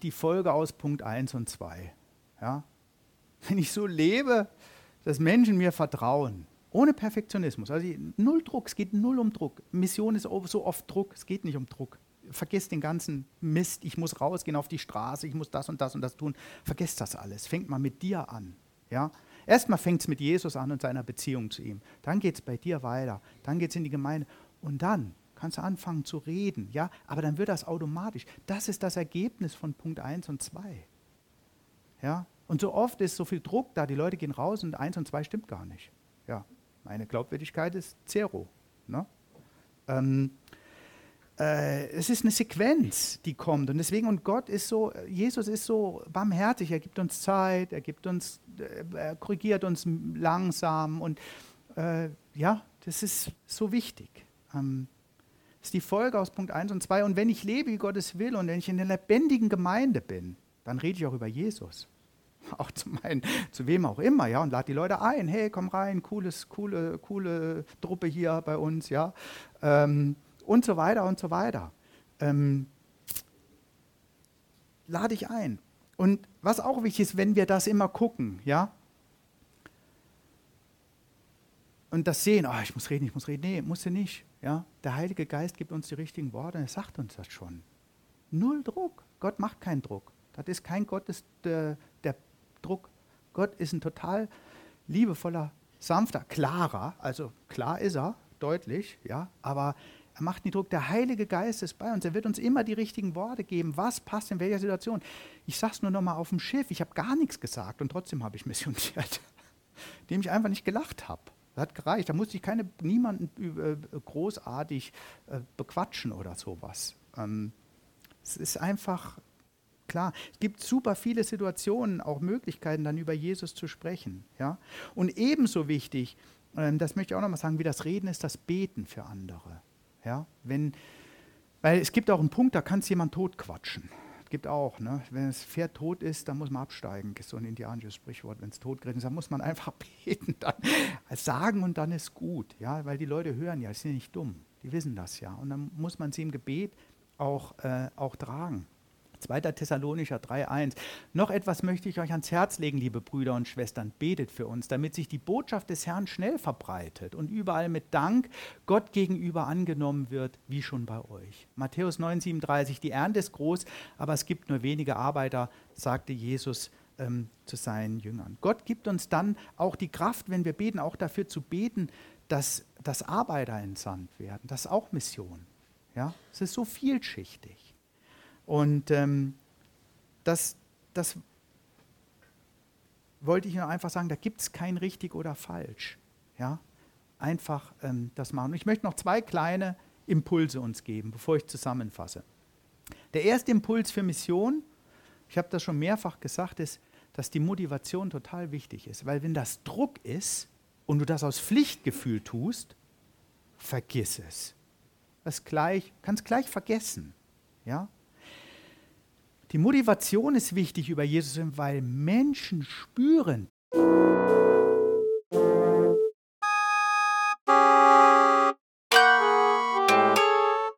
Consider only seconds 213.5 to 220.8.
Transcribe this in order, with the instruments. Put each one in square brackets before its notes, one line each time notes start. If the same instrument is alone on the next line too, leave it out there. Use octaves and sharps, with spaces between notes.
[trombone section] B1 F#2 B4 [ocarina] E4
[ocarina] A4
[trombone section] A1 F3 [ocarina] A4
[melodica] G#5 D#6
C#4 G4 G#4
[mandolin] A#3 F#5 G6 [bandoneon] B5 C#6
[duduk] G#4
G4
[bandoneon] A2 G#3 [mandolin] C4
[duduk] G#4 [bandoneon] A4 [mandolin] C#5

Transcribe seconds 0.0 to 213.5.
die Folge aus Punkt 1 und 2. Ja? Wenn ich so lebe, dass Menschen mir vertrauen, ohne Perfektionismus, also null Druck, es geht null um Druck. Mission ist so oft Druck, es geht nicht um Druck. Vergesst den ganzen Mist, ich muss rausgehen auf die Straße, ich muss das und das und das tun. Vergesst das alles, fängt mal mit dir an. Ja? Erstmal fängt es mit Jesus an und seiner Beziehung zu ihm. Dann geht es bei dir weiter, dann geht es in die Gemeinde und dann kannst du anfangen zu reden, ja, aber dann wird das automatisch. Das ist das Ergebnis von Punkt 1 und 2. Ja, und so oft ist so viel Druck da, die Leute gehen raus und 1 und 2 stimmt gar nicht. Ja, meine Glaubwürdigkeit ist zero. Ne? Ähm, äh, es ist eine Sequenz, die kommt. Und deswegen, und Gott ist so, Jesus ist so barmherzig, er gibt uns Zeit, er gibt uns, äh, er korrigiert uns langsam und äh, ja, das ist so wichtig. Ähm, das ist die Folge aus Punkt 1 und 2. Und wenn ich lebe, wie Gott es will und wenn ich in der lebendigen Gemeinde bin, dann rede ich auch über Jesus. Auch zu, meinen, zu wem auch immer, ja, und lade die Leute ein. Hey, komm rein, cooles, coole, coole Truppe hier bei uns, ja. Ähm, und so weiter und so weiter. Ähm, lade ich ein. Und was auch wichtig ist, wenn wir das immer gucken, ja, und das sehen, oh, ich muss reden, ich muss reden. Nee, musst du nicht. Ja? Der Heilige Geist gibt uns die richtigen Worte er sagt uns das schon. Null Druck. Gott macht keinen Druck. Das ist kein Gott, ist der, der Druck. Gott ist ein total liebevoller, sanfter, klarer, also klar ist er, deutlich, ja, aber er macht nie Druck. Der Heilige Geist ist bei uns. Er wird uns immer die richtigen Worte geben. Was passt in welcher Situation? Ich sage es nur noch mal auf dem Schiff. Ich habe gar nichts gesagt und trotzdem habe ich missioniert, indem ich einfach nicht gelacht habe. Das hat gereicht. Da musste ich keine, niemanden äh, großartig äh, bequatschen oder sowas. Ähm, es ist einfach klar. Es gibt super viele Situationen, auch Möglichkeiten, dann über Jesus zu sprechen. Ja? Und ebenso wichtig, ähm, das möchte ich auch nochmal sagen, wie das Reden ist, das Beten für andere. Ja? Wenn, weil es gibt auch einen Punkt, da kann es jemand totquatschen gibt auch, ne? wenn das Pferd tot ist, dann muss man absteigen. Ist so ein indianisches Sprichwort. Wenn es tot ist, dann muss man einfach beten, dann sagen und dann ist gut. Ja? Weil die Leute hören ja, sie sind nicht dumm. Die wissen das ja. Und dann muss man sie im Gebet auch, äh, auch tragen. 2. Thessalonicher 3.1. Noch etwas möchte ich euch ans Herz legen, liebe Brüder und Schwestern. Betet für uns, damit sich die Botschaft des Herrn schnell verbreitet und überall mit Dank Gott gegenüber angenommen wird, wie schon bei euch. Matthäus 9.37. Die Ernte ist groß, aber es gibt nur wenige Arbeiter, sagte Jesus ähm, zu seinen Jüngern. Gott gibt uns dann auch die Kraft, wenn wir beten, auch dafür zu beten, dass, dass Arbeiter entsandt werden. Das ist auch Mission. Ja? Es ist so vielschichtig. Und ähm, das, das wollte ich nur einfach sagen, da gibt es kein richtig oder falsch. Ja? Einfach ähm, das machen. Und ich möchte noch zwei kleine Impulse uns geben, bevor ich zusammenfasse. Der erste Impuls für Mission, ich habe das schon mehrfach gesagt, ist, dass die Motivation total wichtig ist. Weil wenn das Druck ist und du das aus Pflichtgefühl tust, vergiss es. Das gleich, kannst gleich vergessen. Ja? Die Motivation ist wichtig über Jesus, weil Menschen spüren